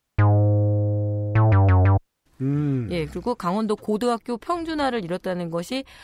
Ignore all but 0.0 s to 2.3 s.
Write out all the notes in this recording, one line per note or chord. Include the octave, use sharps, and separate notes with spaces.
G#2
A2
G2
F#2
G2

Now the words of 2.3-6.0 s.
음. 예, 그리고 강원도 고등학교 평준화를 이뤘다는 것이